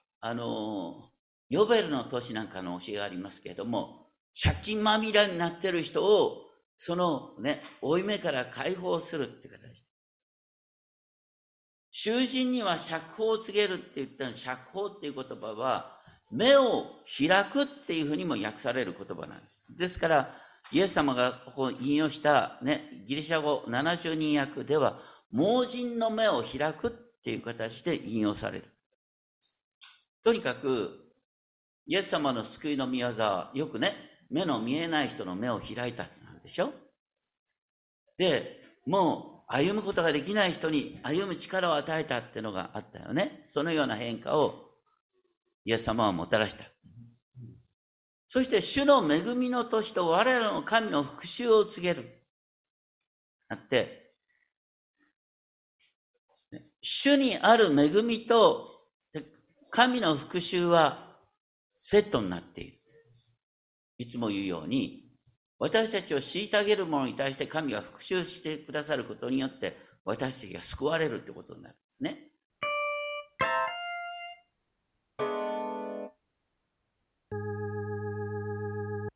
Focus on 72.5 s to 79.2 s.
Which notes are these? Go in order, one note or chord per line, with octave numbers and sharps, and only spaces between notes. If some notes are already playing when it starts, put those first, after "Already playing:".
D5
C5 E5 A5 A#5
F5
G#3 A3 B3 D4
G#2 G#4